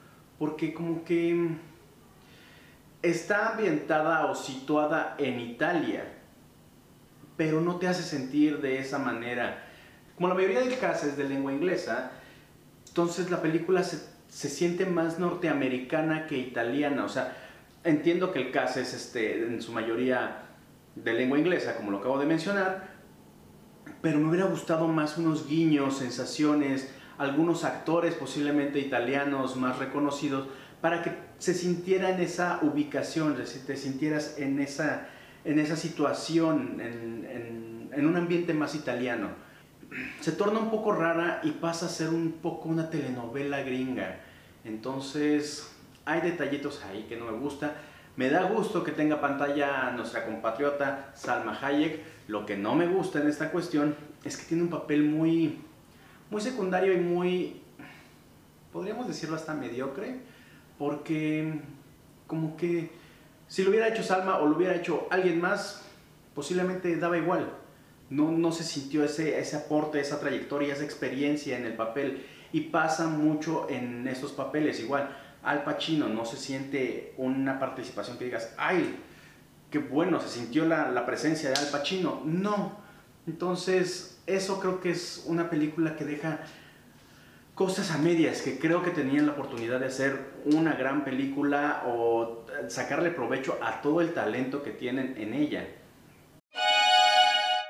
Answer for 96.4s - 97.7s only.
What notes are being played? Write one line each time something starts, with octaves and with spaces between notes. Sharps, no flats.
D#5 F#5 G#5 F#6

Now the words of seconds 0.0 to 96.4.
porque como que está ambientada o situada en Italia, pero no te hace sentir de esa manera. Como la mayoría del caso es de lengua inglesa, entonces la película se, se siente más norteamericana que italiana. O sea, entiendo que el caso es este, en su mayoría de lengua inglesa, como lo acabo de mencionar, pero me hubiera gustado más unos guiños, sensaciones, algunos actores posiblemente italianos más reconocidos, para que se sintiera en esa ubicación, te sintieras en esa, en esa situación, en, en un ambiente más italiano. Se torna un poco rara y pasa a ser un poco una telenovela gringa. Entonces, hay detallitos ahí que no me gusta me da gusto que tenga pantalla nuestra compatriota Salma Hayek. Lo que no me gusta en esta cuestión es que tiene un papel muy, muy secundario y muy, podríamos decirlo hasta mediocre, porque como que si lo hubiera hecho Salma o lo hubiera hecho alguien más, posiblemente daba igual. No, no se sintió ese, ese aporte, esa trayectoria, esa experiencia en el papel. Y pasa mucho en estos papeles igual al Pacino, no se siente una participación que digas, ay, qué bueno, se sintió la, presencia de Al Pacino. No. Entonces, eso creo que es una película que deja cosas a medias, que creo que tenían la oportunidad de hacer una gran película o sacarle provecho a todo el talento que tienen en ella.